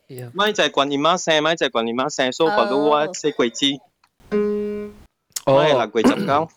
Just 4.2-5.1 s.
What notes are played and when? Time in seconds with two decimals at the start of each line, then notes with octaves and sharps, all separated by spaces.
4.32 G#3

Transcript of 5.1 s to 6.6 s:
哦，六季十九。